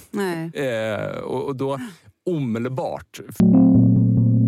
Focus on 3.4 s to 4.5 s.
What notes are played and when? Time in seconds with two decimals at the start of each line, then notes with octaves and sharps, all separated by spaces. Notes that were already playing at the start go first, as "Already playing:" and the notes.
Already playing: A#2 F#3 A3
3.53 C4
3.75 A#2
3.96 A#2
4.17 A#2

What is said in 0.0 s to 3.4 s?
Nej. Eh, och, och då omedelbart